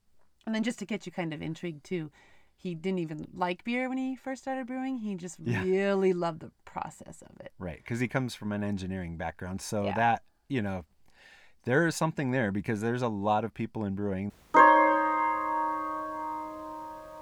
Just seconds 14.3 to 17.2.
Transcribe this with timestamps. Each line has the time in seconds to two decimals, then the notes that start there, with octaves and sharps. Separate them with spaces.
14.54 D#4 C5 C#5